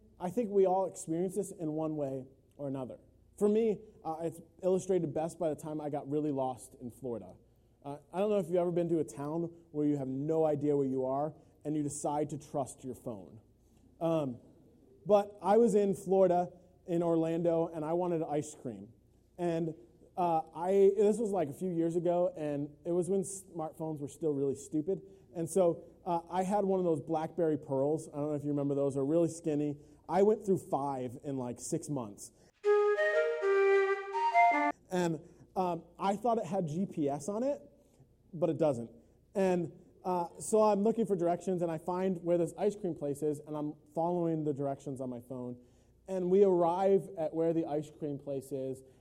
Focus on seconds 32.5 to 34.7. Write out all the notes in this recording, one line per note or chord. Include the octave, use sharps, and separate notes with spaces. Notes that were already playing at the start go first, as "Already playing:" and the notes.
G#4
D#5
A#4
G4
A#5
F5
D4